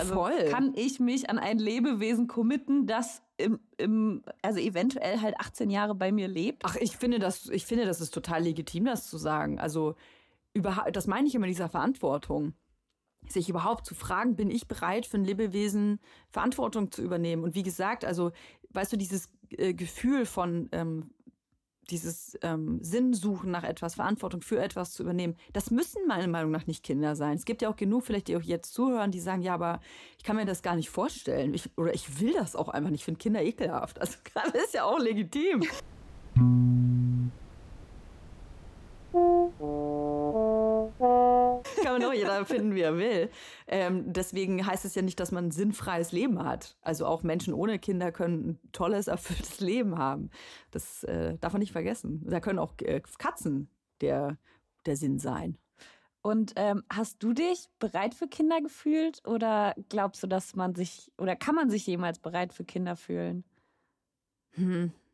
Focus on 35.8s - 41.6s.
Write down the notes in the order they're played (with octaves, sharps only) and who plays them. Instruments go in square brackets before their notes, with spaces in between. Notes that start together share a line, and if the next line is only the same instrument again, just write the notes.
[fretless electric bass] B2 B3
[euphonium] F4
D3
A3
B3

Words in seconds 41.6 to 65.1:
Kann man auch jeder finden, wie er will. Ähm, deswegen heißt es ja nicht, dass man ein sinnfreies Leben hat. Also auch Menschen ohne Kinder können ein tolles, erfülltes Leben haben. Das äh, darf man nicht vergessen. Da können auch äh, Katzen der, der Sinn sein. Und ähm, hast du dich bereit für Kinder gefühlt oder glaubst du, dass man sich oder kann man sich jemals bereit für Kinder fühlen? Hm.